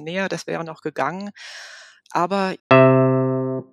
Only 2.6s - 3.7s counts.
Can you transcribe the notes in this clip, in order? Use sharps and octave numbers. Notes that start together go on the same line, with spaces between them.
C3 E5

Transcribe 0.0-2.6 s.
näher, das wäre noch gegangen. aber